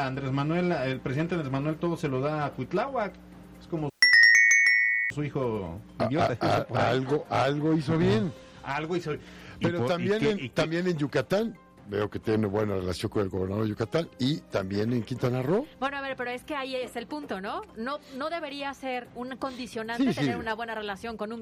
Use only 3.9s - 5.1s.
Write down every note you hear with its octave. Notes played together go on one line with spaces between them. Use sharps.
B6
A#6
B6
C#7
C#7
B6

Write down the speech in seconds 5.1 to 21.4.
su hijo A- algo, algo hizo bien. Algo hizo. y Pero por- también, en, también en Yucatán, veo que tiene buena relación con el gobernador de Yucatán, y también en Quintana Roo. Bueno, a ver, pero es que ahí es el punto, ¿no? No no debería ser un condicionante Sí, sí. tener una buena relación con un